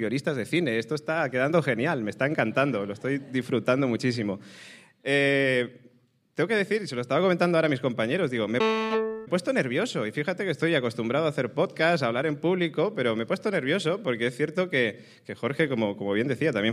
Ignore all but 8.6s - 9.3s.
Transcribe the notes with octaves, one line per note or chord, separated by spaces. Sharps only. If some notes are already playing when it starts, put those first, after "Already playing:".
Already playing: A3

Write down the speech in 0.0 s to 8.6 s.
guionistas de cine. Esto está quedando genial, me está encantando, lo estoy disfrutando muchísimo. Eh, tengo que decir, y se lo estaba comentando ahora a mis compañeros, digo, me he